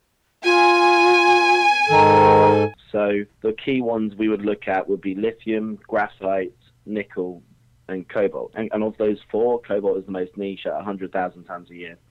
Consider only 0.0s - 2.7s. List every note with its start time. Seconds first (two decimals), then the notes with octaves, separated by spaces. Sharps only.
0.44 F4 G#5
1.89 G#2 D#3 A4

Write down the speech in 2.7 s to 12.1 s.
So the key ones we would look at would be lithium, graphite, nickel, and cobalt. And, and of those four, cobalt is the most niche at 100,000 tons a year.